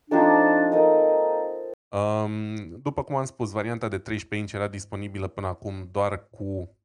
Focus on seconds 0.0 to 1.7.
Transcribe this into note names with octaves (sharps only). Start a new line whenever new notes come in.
F3 C4 D4 D#4 A4
A#3 D#4 A4 D#5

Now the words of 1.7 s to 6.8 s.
Um, după cum am spus, varianta de 13 inch era disponibilă până acum doar cu